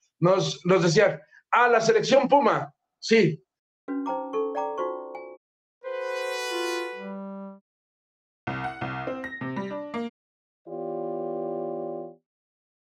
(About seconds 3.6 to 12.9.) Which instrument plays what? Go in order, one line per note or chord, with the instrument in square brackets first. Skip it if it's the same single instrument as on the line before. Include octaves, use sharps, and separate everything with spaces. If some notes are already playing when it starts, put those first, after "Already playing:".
[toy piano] C#4 D4 F#4 B4
D#4 C5 G5 A#5 D6
D#4 A4 C#6
D5 F#5 G5 A#5 D6
D#4 F4 F#4 C5 C#6
G#5
[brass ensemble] F#4 A4 B4 [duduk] C5
[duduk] F4
G3
[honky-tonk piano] C2
F#5
C2
C4
A#6
C3
G3
D4
A#3
[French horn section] E3 B3 F4 G4 C#5 D5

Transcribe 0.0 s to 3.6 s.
nos, nos decía, a la selección Puma. Sí,